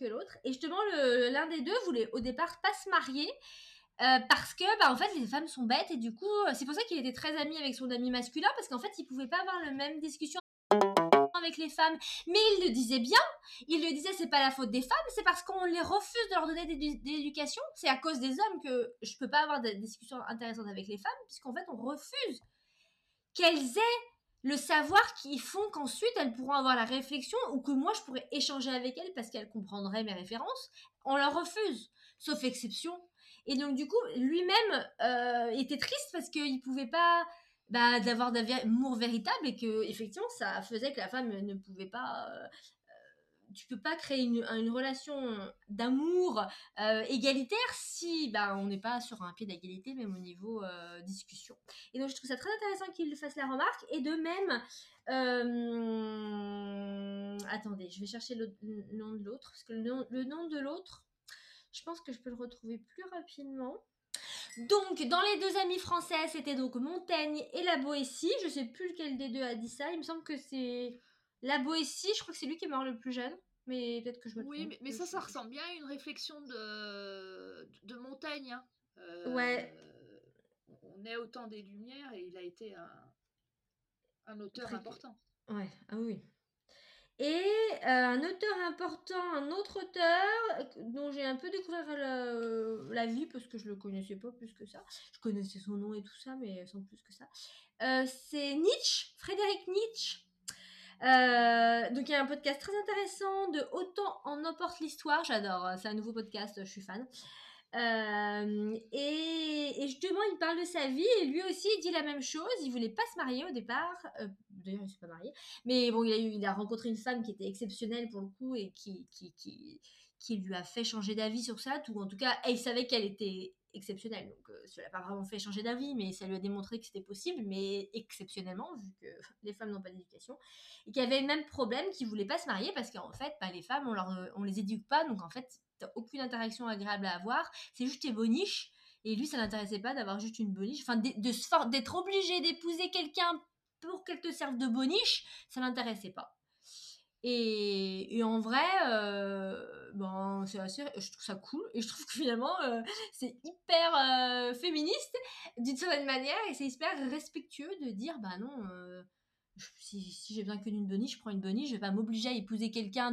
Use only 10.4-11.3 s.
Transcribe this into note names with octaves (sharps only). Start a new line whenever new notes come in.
G#3
G3
E3
C#3